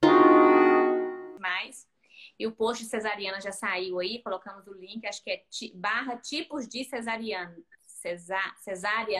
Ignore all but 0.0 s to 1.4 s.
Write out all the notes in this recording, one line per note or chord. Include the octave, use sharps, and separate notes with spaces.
D#3 G#3 B3 D4 D#4 F4 F#4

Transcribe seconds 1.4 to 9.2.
mais. E o post de cesariana já saiu aí, colocamos o link, acho que é barra tipos de cesariana. Cesá, cesárea,